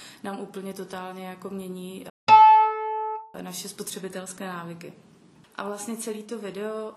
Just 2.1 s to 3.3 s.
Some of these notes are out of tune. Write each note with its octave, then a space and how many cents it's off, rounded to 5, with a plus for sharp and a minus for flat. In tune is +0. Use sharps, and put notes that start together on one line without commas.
A4 -20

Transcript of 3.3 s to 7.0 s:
naše spotřebitelské návyky. A vlastně celý to video